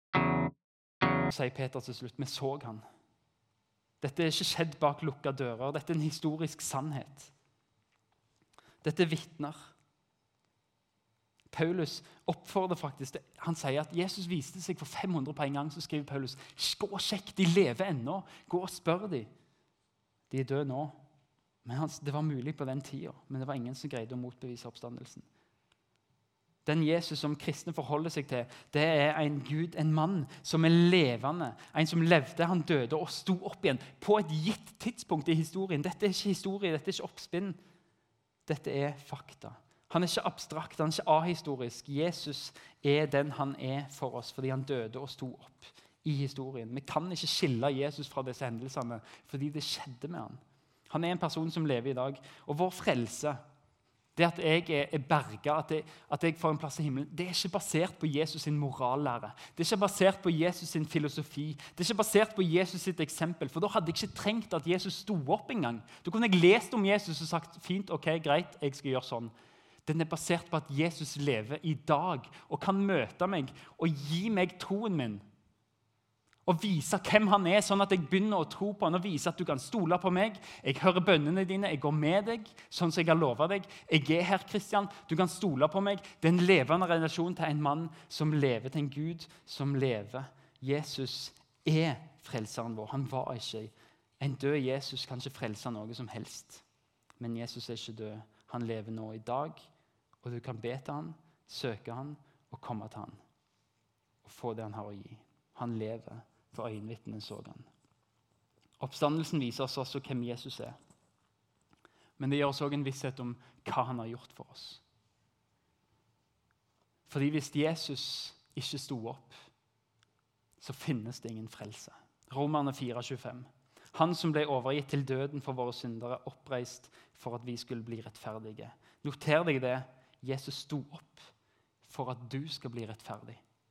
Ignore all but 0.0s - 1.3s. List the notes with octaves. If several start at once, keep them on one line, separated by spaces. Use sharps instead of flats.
E2 C#3 F#3
E2 C#3 F#3